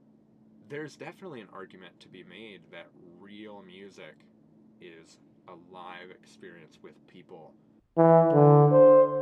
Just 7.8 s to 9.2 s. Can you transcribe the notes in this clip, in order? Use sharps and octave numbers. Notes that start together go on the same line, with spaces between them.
E3
D3
C5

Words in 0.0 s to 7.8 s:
there's definitely an argument to be made that real music is a live experience with people